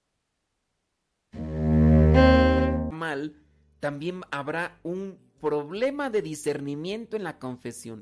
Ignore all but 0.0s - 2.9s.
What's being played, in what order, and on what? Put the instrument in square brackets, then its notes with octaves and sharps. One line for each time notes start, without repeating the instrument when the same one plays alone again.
[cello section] D#2
[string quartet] C4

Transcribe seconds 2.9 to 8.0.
mal, también habrá un problema de discernimiento en la confesión